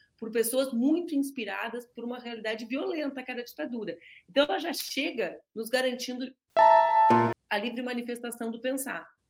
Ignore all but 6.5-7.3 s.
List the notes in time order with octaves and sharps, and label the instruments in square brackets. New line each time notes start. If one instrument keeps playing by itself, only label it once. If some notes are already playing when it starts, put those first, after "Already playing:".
[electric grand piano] E5 A5 A#5
[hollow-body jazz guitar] A#2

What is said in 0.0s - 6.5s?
por pessoas muito inspiradas por uma realidade violenta que era a ditadura. Então, ela já chega nos garantindo